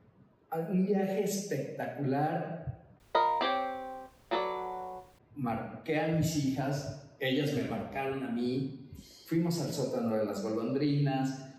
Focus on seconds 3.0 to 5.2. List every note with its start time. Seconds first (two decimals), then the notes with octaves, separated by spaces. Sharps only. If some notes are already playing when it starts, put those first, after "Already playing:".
3.15 F3 A#4 D#5 B5
3.41 C4 G4 C5 C#5
4.31 F#3 F#4 A4 B4 D5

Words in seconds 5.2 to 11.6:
Marqué a mis hijas, ellas me marcaron a mí. Fuimos al sótano de las golondrinas.